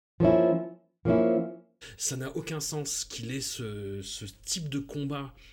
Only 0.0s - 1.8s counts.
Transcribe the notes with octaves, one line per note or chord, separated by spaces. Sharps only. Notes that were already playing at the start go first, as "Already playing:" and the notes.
F3 A#3 C#4 E4
F3 A#3 C#4 E4